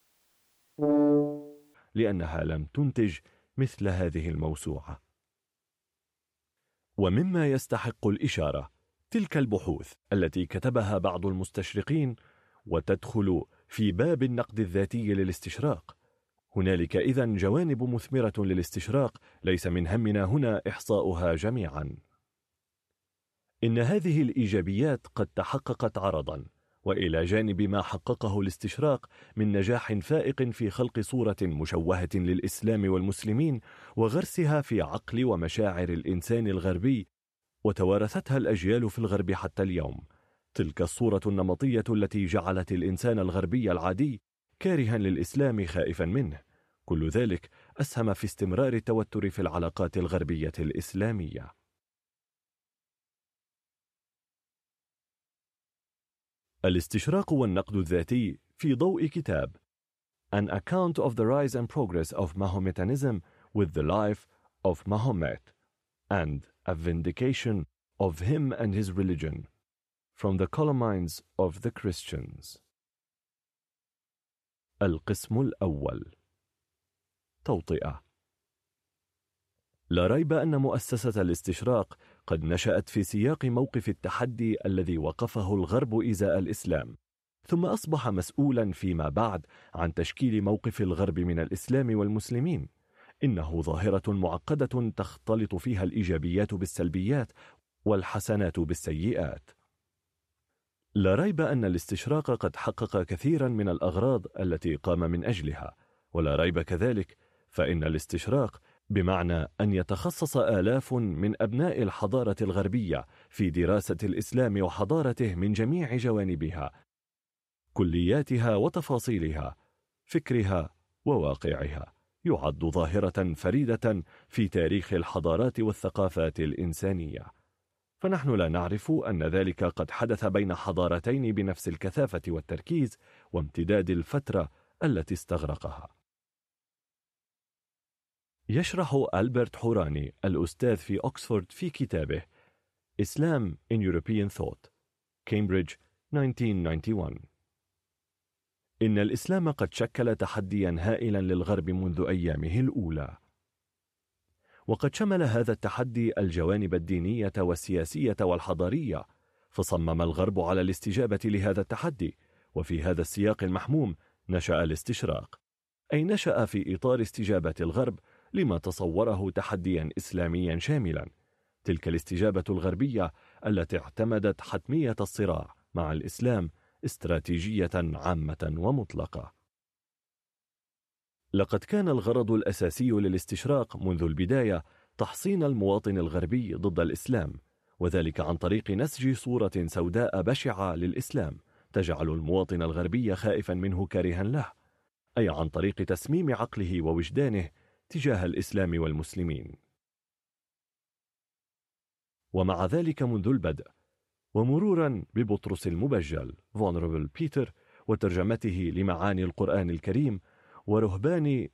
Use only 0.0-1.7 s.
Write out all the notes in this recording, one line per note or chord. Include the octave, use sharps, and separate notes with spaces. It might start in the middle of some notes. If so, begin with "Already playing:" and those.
D3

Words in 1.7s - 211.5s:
لأنها لم تنتج مثل هذه الموسوعة. ومما يستحق الإشارة تلك البحوث التي كتبها بعض المستشرقين وتدخل في باب النقد الذاتي للاستشراق. هنالك إذا جوانب مثمرة للاستشراق ليس من همنا هنا إحصاؤها جميعا. إن هذه الإيجابيات قد تحققت عرضا وإلى جانب ما حققه الاستشراق من نجاح فائق في خلق صورة مشوهة للإسلام والمسلمين وغرسها في عقل ومشاعر الإنسان الغربي وتوارثتها الأجيال في الغرب حتى اليوم. تلك الصورة النمطية التي جعلت الإنسان الغربي العادي كارها للإسلام خائفا منه. كل ذلك أسهم في استمرار التوتر في العلاقات الغربية الإسلامية. الاستشراق والنقد الذاتي في ضوء كتاب An Account of the Rise and Progress of Mahometanism with the Life of Mahomet and a Vindication of Him and His Religion from the Columns of the Christians القسم الأول توطئة لا ريب أن مؤسسة الاستشراق قد نشأت في سياق موقف التحدي الذي وقفه الغرب إزاء الإسلام ثم أصبح مسؤولا فيما بعد عن تشكيل موقف الغرب من الإسلام والمسلمين. إنه ظاهرة معقدة تختلط فيها الإيجابيات بالسلبيات والحسنات بالسيئات. لا ريب أن الاستشراق قد حقق كثيرا من الأغراض التي قام من أجلها ولا ريب كذلك فإن الاستشراق بمعنى أن يتخصص آلاف من أبناء الحضارة الغربية في دراسة الإسلام وحضارته من جميع جوانبها كلياتها وتفاصيلها فكرها وواقعها يعد ظاهرة فريدة في تاريخ الحضارات والثقافات الإنسانية. فنحن لا نعرف أن ذلك قد حدث بين حضارتين بنفس الكثافة والتركيز وامتداد الفترة التي استغرقها. يشرح ألبرت حوراني الأستاذ في أكسفورد في كتابه Islam in European Thought كامبريدج 1991 إن الإسلام قد شكل تحديا هائلا للغرب منذ أيامه الأولى. وقد شمل هذا التحدي الجوانب الدينية والسياسية والحضارية فصمم الغرب على الاستجابة لهذا التحدي وفي هذا السياق المحموم نشأ الاستشراق. أي نشأ في إطار استجابة الغرب لما تصوره تحديا إسلاميا شاملا. تلك الاستجابة الغربية التي اعتمدت حتمية الصراع مع الإسلام استراتيجية عامة ومطلقة. لقد كان الغرض الأساسي للاستشراق منذ البداية تحصين المواطن الغربي ضد الإسلام وذلك عن طريق نسج صورة سوداء بشعة للإسلام تجعل المواطن الغربي خائفا منه كارها له أي عن طريق تسميم عقله ووجدانه تجاه الإسلام والمسلمين. ومع ذلك منذ البدء ومرورا ببطرس المبجل Venerable Peter وترجمته لمعاني القرآن الكريم ورهبان